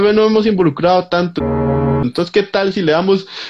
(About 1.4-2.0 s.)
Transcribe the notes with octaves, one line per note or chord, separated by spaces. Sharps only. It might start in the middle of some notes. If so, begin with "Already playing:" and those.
Already playing: D#2 C#3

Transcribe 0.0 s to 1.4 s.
vez no hemos involucrado tanto?